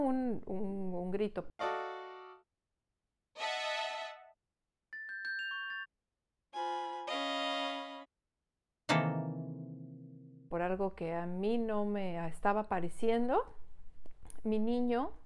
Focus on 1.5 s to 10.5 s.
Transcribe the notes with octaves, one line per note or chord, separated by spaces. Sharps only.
F#4 A4 D5 D#5 F5
D#5 E5 F#5 A5
A6
G6
G6
F7
C#6
A6
F4 C5 G#5 B5
C#4 D#5 F5 B5
C3 D#3 E3 A#3 A4